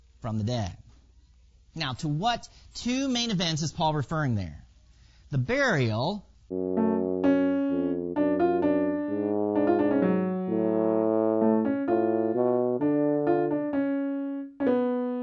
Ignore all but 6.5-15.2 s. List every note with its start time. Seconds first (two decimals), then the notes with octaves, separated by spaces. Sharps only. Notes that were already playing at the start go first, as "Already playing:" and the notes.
Already playing: F#2
6.77 A3
7.24 C#4
7.71 F2
8.16 F#2 D4
8.40 F4
8.62 D4
9.09 G#2
9.55 D4
9.67 F4
9.79 D4
9.91 C#4
10.02 F#3
10.49 A2
11.41 A3
11.65 C#4
11.88 A2 F4
12.34 B2
12.80 D3 D4
13.27 F4
13.51 D4
13.73 C#4
14.60 C#4
14.67 B3